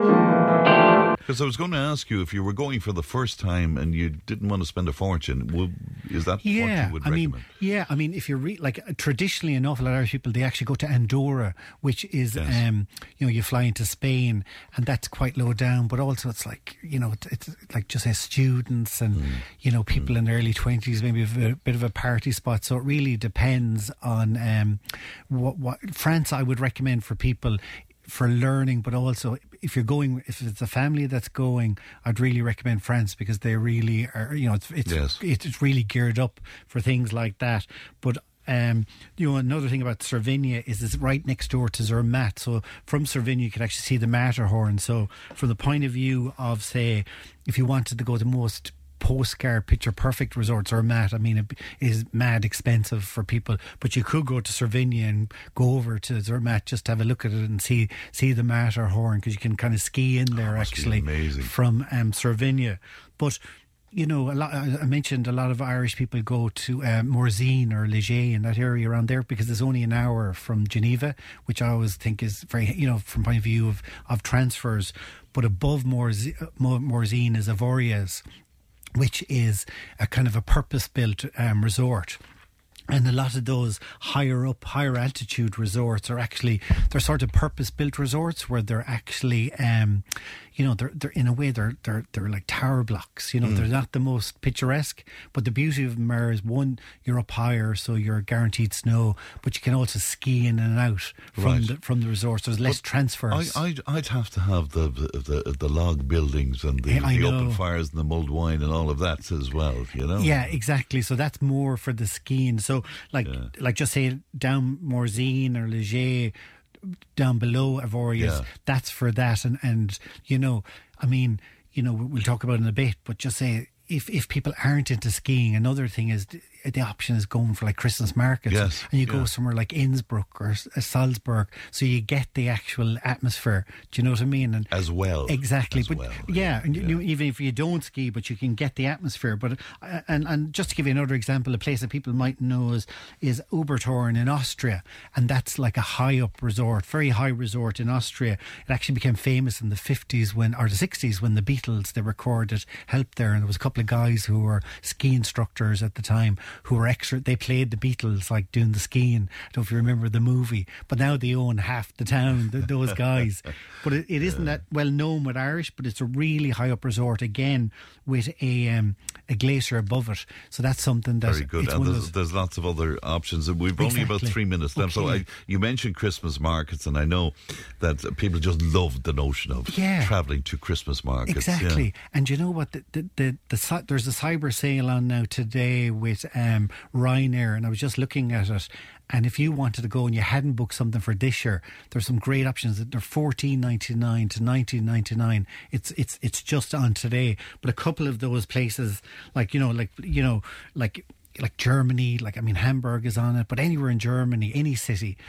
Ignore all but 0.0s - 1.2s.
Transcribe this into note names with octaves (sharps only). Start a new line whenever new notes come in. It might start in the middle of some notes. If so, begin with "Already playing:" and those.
Already playing: G#3 A#3
D#3 F3
E3
E3
F3 A3 D4 G4 C5